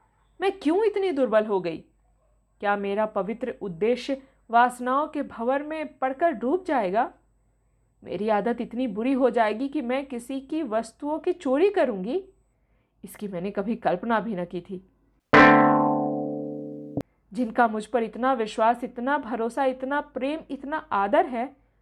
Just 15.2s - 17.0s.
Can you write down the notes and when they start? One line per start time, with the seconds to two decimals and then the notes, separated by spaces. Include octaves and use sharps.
15.33 D3 A3 B3 C4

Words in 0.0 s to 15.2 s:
मैं क्यों इतनी दुर्बल हो गई? क्या मेरा पवित्र उद्देश्य वासनाओं के भंवर में पड़कर डूब जाएगा? मेरी आदत इतनी बुरी हो जाएगी कि मैं किसी की वस्तुओं की चोरी करूँगी। इसकी मैंने कभी कल्पना भी न की थी।